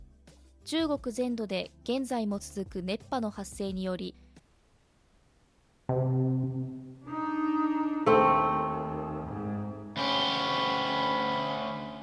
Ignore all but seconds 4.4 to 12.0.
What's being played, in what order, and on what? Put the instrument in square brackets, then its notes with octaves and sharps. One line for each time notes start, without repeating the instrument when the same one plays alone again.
[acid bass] C3
[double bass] D4 D#4
[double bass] D#2 [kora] A3 C4
[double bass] G#2
[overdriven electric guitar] D2 G4 [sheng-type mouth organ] C#4 B5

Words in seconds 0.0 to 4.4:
中国全土で現在も続く熱波の発生により、